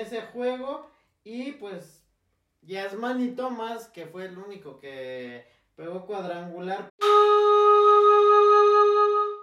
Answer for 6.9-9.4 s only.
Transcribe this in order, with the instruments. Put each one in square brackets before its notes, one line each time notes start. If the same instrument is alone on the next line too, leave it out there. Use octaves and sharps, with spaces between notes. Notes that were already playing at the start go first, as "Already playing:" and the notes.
[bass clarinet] G#4 [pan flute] D#6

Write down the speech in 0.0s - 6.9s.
ese juego. Y pues Yasmani Tomás, que fue el único que pegó cuadrangular